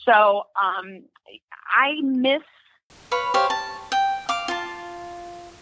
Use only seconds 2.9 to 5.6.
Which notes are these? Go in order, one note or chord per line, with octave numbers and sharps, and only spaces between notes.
B4 C#5 F5 B5
G4 C5 C#5 F5
A5
G5
F5 D6
F4 A5